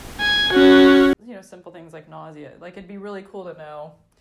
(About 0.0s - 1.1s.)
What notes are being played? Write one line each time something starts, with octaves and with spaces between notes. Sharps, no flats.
G#5
C#4 F#4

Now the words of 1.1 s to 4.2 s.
you know, simple things like nausea. Like it'd be really cool to know.